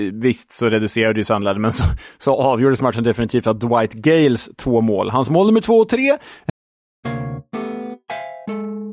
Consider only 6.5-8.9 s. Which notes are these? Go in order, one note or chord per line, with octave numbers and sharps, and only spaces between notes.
D2 C3 A#3 C#5 F5
A3 B3 G4 A4
C5 E5 F5 G#5
G#3 A4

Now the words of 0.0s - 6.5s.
visst så reducerade ju Sandland, men så, så avgjordes matchen definitivt av Dwight Gales två mål. Hans mål nummer två och tre